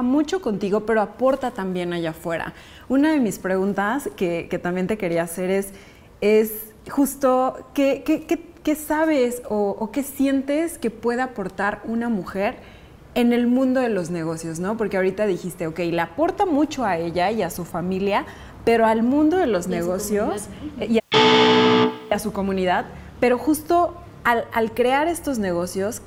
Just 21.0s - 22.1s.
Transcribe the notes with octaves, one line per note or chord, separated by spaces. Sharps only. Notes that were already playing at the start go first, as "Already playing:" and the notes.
B3 D#4 A4